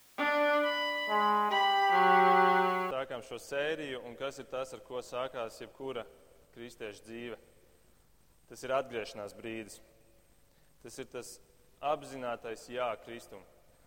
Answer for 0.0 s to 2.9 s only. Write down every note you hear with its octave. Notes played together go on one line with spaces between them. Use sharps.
D4
B5
G#3
G4 B5
F#3